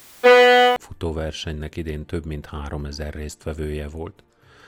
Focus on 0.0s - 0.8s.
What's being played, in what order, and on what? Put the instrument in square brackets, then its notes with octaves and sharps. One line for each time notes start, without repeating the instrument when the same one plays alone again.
[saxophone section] B3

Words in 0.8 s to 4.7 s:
futóversenynek idén több mint 3000 résztvevője volt.